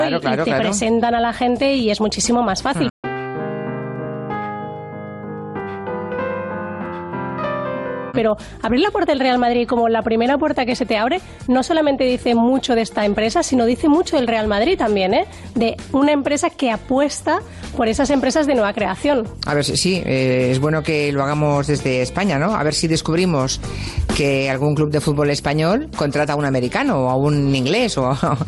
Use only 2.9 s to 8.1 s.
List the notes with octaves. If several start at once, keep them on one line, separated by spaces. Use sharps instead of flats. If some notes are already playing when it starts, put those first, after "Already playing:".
C3 G4
D#3 G#3
C3
D#3 G#3
G#2 G#4
D#3 G#3
G#2
D#3 G#3
G2 G4
F3 G#3 B4
B4
G2 C5
F3 G#3
F2
C3 G3
D#5
F2 D5
C5
C3 G3
B4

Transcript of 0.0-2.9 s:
claro, y, te presentan a la gente y es muchísimo más fácil.